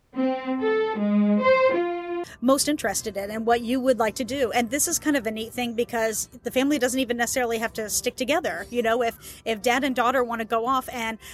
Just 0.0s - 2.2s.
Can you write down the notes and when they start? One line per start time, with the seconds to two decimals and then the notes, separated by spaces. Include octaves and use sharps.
0.16 C4
0.62 A4
0.99 G#3
1.42 C5
1.74 F4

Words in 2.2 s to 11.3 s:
most interested in and what you would like to do. And this is kind of a neat thing because the family doesn't even necessarily have to stick together. You know, if if dad and daughter want to go off and